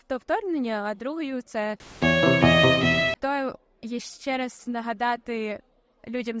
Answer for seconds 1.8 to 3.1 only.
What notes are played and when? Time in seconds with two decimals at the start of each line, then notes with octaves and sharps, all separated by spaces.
2.02 E2 C#5
2.23 C3 E3
2.43 E2 D#5
2.63 C3 E3
2.83 E2 E5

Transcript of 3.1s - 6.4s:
то є ще раз нагадати людям